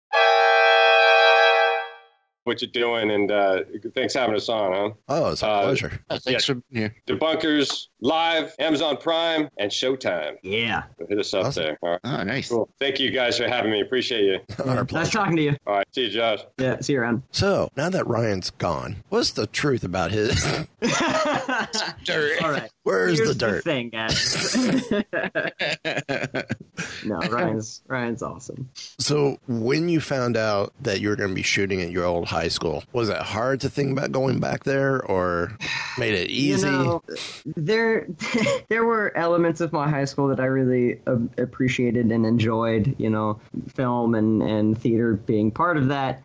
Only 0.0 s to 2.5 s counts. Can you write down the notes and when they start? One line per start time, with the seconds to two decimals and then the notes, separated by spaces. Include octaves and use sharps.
0.13 A#4 C#5 D5 E5 G5 G#5